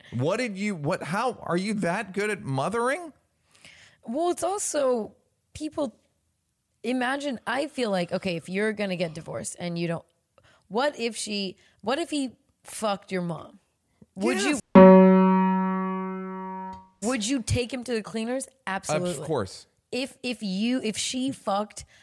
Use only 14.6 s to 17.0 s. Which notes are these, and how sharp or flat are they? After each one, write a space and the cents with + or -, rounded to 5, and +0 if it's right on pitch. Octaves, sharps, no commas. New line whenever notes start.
F#3 +25